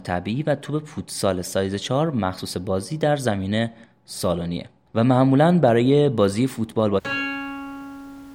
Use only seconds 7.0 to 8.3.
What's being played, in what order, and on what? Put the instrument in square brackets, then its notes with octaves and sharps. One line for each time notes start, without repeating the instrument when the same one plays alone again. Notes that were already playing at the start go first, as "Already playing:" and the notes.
[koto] C#4 C#5